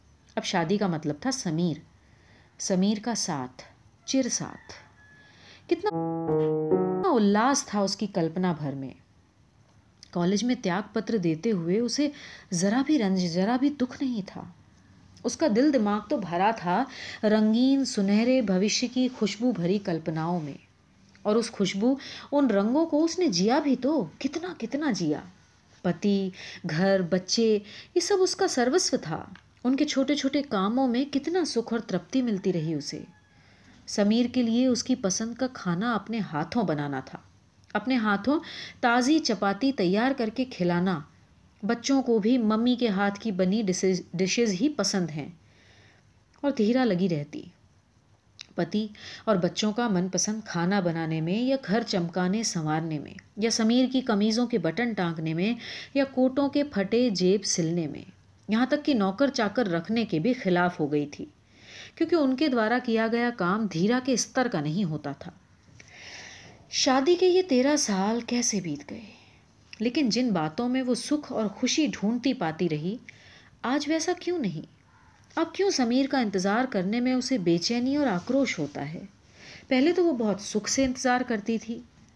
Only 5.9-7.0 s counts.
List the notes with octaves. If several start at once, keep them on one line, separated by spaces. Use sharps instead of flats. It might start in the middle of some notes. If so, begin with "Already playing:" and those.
Already playing: E3
D#3
F#3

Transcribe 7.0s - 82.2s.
الاس تھا اس کی کلپنا بھر میں۔ کالج میں تیاگ پتر دیتے ہوئے اسے ذرا بھی رنج، ذرا بھی دکھ نہیں تھا۔ اس کا دل دماغ تو بھرا تھا رنگین سنہرے بھوشیہ کی خوشبو بھری کلپناؤں میں۔ اور اس خوشبو، ان رنگوں کو اس نے جیا بھی تو کتنا کتنا جیا۔ پتی، گھر، بچے، یہ سب اس کا سروسو تھا۔ ان کے چھوٹے چھوٹے کاموں میں کتنا سکھ اور ترپتی ملتی رہی اسے۔ سمیر کے لیے اس کی پسند کا کھانا اپنے ہاتھوں بنانا تھا۔ اپنے ہاتھوں تازی چپاتی تیار کر کے کھلانا۔ بچوں کو بھی ممی کے ہاتھ کی بنی ڈشز ہی پسند ہیں۔ اور دھیرا لگی رہتی۔ پتی اور بچوں کا من پسند کھانا بنانے میں یا گھر چمکانے سنوارنے میں یا سمیر کی کمیزوں کے بٹن ٹانکنے میں یا کوٹوں کے پھٹے جیب سلنے میں۔ یہاں تک کہ نوکر چاکر رکھنے کے بھی خلاف ہو گئی تھی۔ کیونکہ ان کے دوارا کیا گیا کام دھیرا کے استر کا نہیں ہوتا تھا۔ شادی کے یہ تیرہ سال کیسے بیت گئے؟ لیکن جن باتوں میں وہ سکھ اور خوشی ڈھونڈتی پاتی رہی، آج ویسا کیوں نہیں؟ اب کیوں سمیر کا انتظار کرنے میں اسے بے چینی اور آکروش ہوتا ہے؟ پہلے تو وہ بہت سکھ سے انتظار کرتی تھی۔